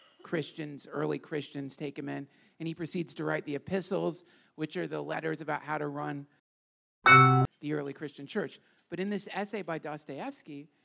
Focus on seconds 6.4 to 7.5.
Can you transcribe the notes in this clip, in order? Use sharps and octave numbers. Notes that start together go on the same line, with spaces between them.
C3 F#4 F#5 E6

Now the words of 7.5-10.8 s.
the early Christian church. But in this essay by Dostoevsky,